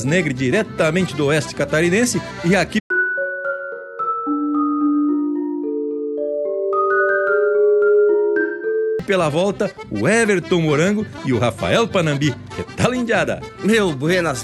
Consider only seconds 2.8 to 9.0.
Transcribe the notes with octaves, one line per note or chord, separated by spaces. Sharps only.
F#4 F#6
C#5
C#5 F6
A#4
A#4 E6
D4
D4 D#6
D4
F4
F4
A4
A4
D5
G4
G4 D#6
F#6
D5
G6
G#4 F6
G#4
G#4 F6
F4
E4 G6
A4